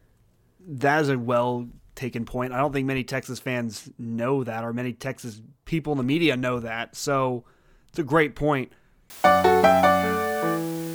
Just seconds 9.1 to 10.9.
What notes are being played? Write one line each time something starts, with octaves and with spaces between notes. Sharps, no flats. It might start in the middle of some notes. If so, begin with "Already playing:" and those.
F#2 D5 F#5
F#4 A4
F#2 E5 G5
D5 F#5
A3
E3